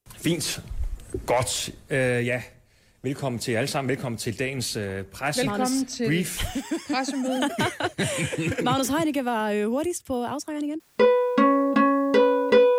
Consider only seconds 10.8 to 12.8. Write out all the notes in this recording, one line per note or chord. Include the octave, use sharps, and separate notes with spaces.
B4
C#4
C#4
B4
B4